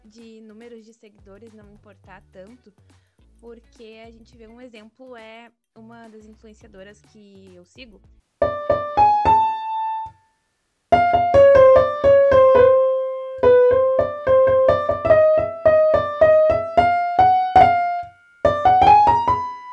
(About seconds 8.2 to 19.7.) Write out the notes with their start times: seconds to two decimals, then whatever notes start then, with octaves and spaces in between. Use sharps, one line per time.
8.42 D5
8.70 D5
8.97 G#5
9.26 A5
10.92 F5
11.13 F5
11.34 C#5
11.55 C5
11.76 D5
12.04 C#5
12.32 C5
12.55 B4
12.59 C5
13.43 B4
13.71 C5
13.99 D5
14.27 C5
14.47 C5
14.68 D5
14.89 D5
15.05 E5
15.10 D#5
15.38 E5
15.66 D#5
15.94 D5
16.21 D#5
16.50 E5
16.77 F5
17.19 F#5
17.56 F#5
17.61 F5
18.45 D5
18.65 F#5
18.82 G5
18.87 G#5
19.07 A#5
19.28 B5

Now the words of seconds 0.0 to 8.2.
De números de seguidores não importar tanto, porque a gente vê um exemplo, é uma das influenciadoras que eu sigo,